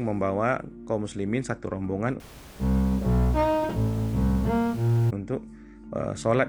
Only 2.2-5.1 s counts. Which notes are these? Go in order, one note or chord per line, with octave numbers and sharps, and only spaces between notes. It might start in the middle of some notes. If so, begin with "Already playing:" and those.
C2
B1
D#4
A1
C2
A#3
A#2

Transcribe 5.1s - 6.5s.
untuk uh, sholat